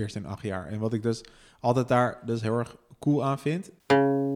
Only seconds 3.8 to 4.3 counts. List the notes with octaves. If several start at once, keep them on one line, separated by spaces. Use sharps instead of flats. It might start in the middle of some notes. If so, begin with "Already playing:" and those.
C#3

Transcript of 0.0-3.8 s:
eerst in acht jaar. En wat ik dus altijd daar dus heel erg cool aan vind.